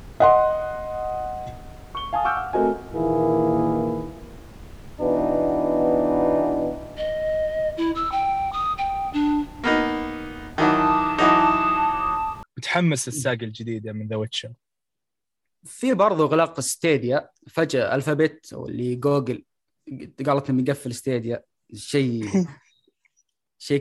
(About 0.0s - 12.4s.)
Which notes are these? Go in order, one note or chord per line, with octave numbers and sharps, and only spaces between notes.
D#5 F#5 C6
C#6 G7
F5 G#5 A5 D#6
F#5 C#6 D6 E6 F6 G6
F#5
A3 C4 F#4 A#4 D#5 G#5
A#2 D#3 E3 A#3 E4 G#4
B2 E3 B3 D4 D#4
D#5
E4
E6
G5
D#6
G5
D4
A#3 B3 D#4
D#3 E3 F#3 A5 D6 D#6
E3 F#3 D#4